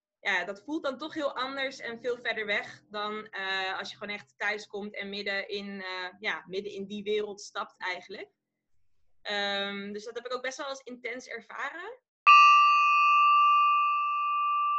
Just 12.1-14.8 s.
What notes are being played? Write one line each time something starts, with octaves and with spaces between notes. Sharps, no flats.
D6 D#7 F7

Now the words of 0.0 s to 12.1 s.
ja, dat voelt dan toch heel anders en veel verder weg dan eh, als je gewoon echt thuis komt en midden in, eh, ja, midden in die wereld stapt eigenlijk. Ehm, dus dat heb ik ook best wel eens intens ervaren.